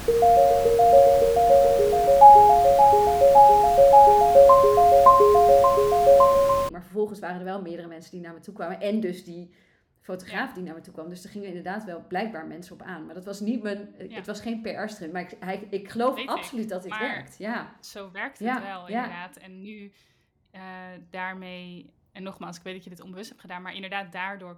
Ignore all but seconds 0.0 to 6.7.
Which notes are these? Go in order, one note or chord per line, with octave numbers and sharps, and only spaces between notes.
A#4
F5
C#5
A#4
A#4
F5
C#5
A#4
A#4
F5
C#5
A#4
G#4
F5
C#5
G#5
G#4
F5
C#5
G#5
G#4
F5
C#5
G#5
G#4
F5
C#5
G#5
G#4
F5
C#5
C6
G#4
F5
C#5
C6
G#4
F5
C#5
C6
G#4
F5
C#5
C6
C#5
C6